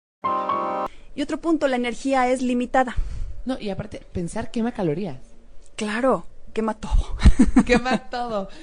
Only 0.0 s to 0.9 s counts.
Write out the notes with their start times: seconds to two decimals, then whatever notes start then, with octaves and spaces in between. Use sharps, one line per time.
0.24 G3 C4 D#4 C6
0.49 C#6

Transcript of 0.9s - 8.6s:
Y otro punto, la energía es limitada. No, y aparte, pensar quema calorías. Claro, quema todo. quema todo.